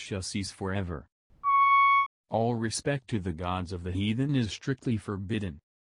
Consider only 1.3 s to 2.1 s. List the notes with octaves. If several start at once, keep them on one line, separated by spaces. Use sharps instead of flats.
C#6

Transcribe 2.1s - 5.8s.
All respect to the gods of the heathen is strictly forbidden.